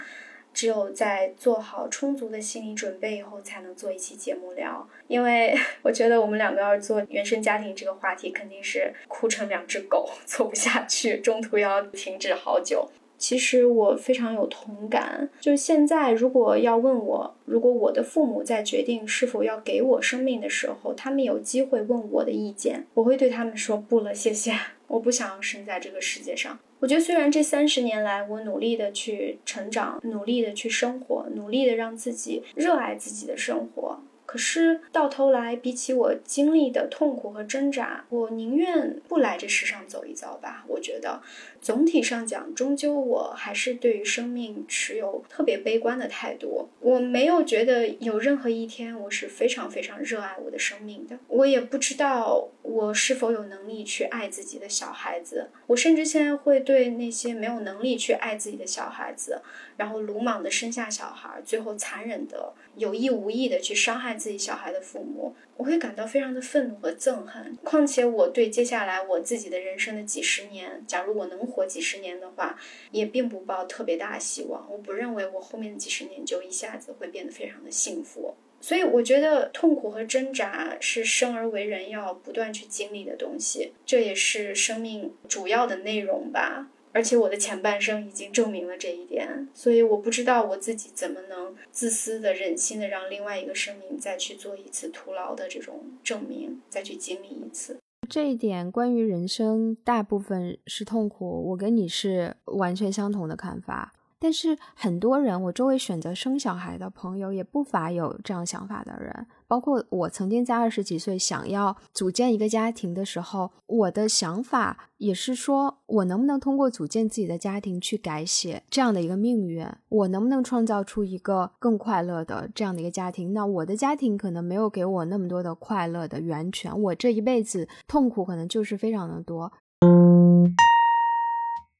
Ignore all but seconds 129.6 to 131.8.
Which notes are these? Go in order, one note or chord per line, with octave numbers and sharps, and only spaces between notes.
F3
A#5